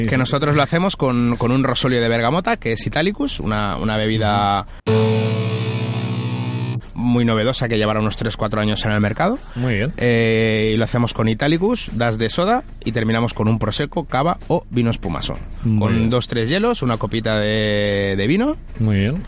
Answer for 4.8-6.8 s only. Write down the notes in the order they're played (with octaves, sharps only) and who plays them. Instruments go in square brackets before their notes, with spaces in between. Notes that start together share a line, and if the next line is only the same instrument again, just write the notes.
[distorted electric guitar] B1 [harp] A2 [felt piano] A3